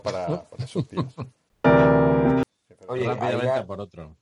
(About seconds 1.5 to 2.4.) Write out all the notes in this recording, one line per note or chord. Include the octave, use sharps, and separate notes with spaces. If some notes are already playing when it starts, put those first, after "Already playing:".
D2 C3 E3 A#4 D5
C3